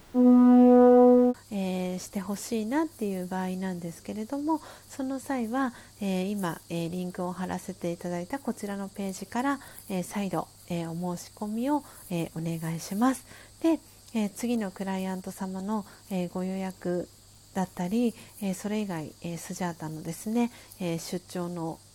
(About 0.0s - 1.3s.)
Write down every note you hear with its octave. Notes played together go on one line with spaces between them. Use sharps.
B3